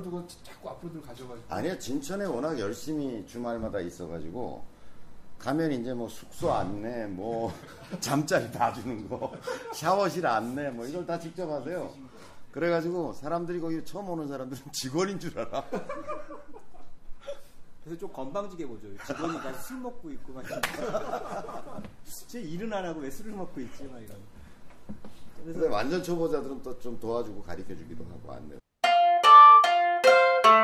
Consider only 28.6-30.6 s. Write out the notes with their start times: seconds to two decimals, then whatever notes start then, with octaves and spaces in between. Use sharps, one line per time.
28.84 F4
29.24 A4 D5
29.64 F4
30.04 C5 F5
30.44 A3